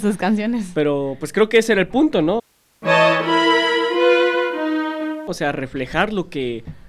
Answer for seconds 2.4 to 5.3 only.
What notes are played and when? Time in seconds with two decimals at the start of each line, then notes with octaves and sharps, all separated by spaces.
2.85 E3 C#5 D#5 A5
3.24 E4 A#4 B5
3.91 F4 B4
4.53 D#4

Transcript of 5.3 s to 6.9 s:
O sea, reflejar lo que